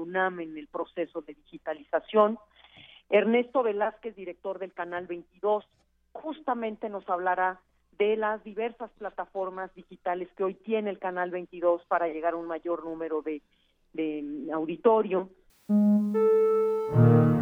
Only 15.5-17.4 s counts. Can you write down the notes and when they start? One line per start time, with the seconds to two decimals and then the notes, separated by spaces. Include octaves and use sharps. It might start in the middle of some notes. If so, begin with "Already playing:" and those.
15.69 G#3
16.14 A4
16.90 A#2 D#3